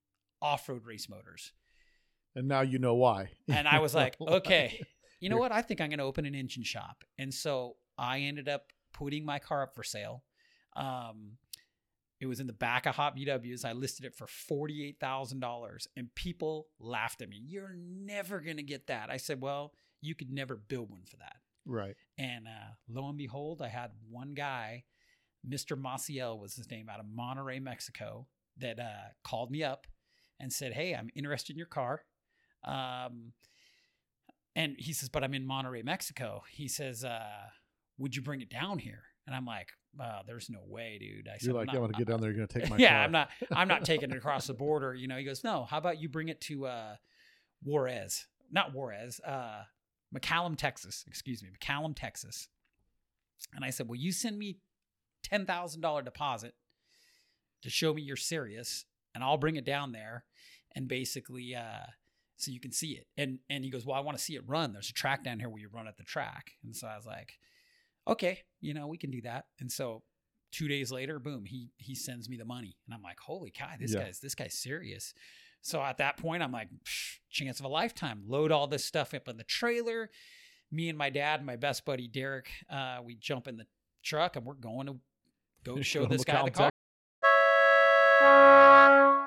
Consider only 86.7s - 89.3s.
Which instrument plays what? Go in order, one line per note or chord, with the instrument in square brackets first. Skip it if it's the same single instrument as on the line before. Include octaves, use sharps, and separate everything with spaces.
[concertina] C#5 E5
[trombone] C#4